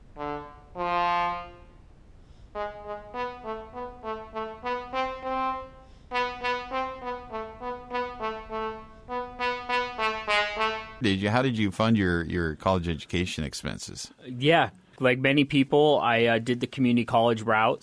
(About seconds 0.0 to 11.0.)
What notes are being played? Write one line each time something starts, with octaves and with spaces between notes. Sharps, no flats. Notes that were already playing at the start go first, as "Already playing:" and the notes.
D3
F3
G#3
G#3
B3
A3
B3
A3
A3
B3
C4
C4
B3
B3
C4
B3
A3
B3
B3
A3
A3
B3
B3
B3
A3
G#3
A3